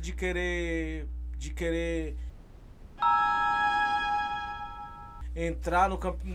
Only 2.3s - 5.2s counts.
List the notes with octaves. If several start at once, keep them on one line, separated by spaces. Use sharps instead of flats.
G#5 A#5 E6